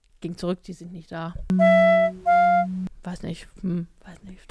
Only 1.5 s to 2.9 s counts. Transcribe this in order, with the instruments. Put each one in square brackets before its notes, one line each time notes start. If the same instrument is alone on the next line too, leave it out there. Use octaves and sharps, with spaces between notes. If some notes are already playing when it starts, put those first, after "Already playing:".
Already playing: [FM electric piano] F#3
[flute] E5
F5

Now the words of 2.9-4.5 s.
Weiß nicht, hm, weiß nicht.